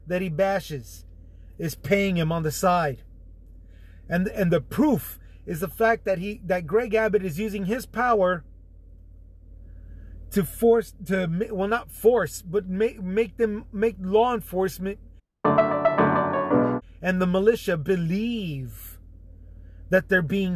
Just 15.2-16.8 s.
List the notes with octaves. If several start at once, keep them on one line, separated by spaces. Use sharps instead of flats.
F#2 D3 A3 D5
E5
D5
E5
F#2 D3 A3 D5
D5
C#5
B1 B2 G#3 B3 D4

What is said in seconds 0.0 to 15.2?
that he bashes is paying him on the side. And, and the proof is the fact that he that Greg Abbott is using his power to force to well not force but make make them make law enforcement